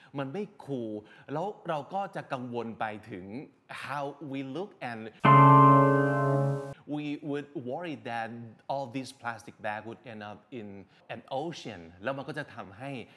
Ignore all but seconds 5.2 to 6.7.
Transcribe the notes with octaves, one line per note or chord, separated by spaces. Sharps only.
C#3 A3 D4 C6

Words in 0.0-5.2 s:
มันไม่คูลแล้วเราก็จะกังวลไปถึง how we look and